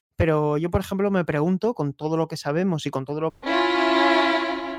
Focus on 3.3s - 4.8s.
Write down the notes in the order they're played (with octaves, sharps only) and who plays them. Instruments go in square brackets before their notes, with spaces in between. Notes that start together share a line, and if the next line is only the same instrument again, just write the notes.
[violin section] C#4 E4 F4